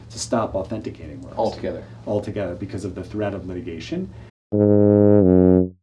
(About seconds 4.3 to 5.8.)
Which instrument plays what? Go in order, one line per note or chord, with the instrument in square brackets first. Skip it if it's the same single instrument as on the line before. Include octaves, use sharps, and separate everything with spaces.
[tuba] G#2
F#2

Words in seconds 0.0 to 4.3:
to stop authenticating works altogether. Altogether, because of the threat of litigation.